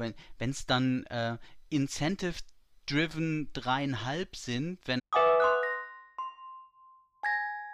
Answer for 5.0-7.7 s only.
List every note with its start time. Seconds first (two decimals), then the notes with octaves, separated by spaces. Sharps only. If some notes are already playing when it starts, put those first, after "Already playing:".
5.13 B4 E5 F#5 G#5 D6 D#6
5.40 C6 D#6 F#6
5.63 A#6
6.19 C6
7.23 G#5 G#6 A#6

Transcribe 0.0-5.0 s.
wenn es dann äh, Incentive Driven dreieinhalb sind, wenn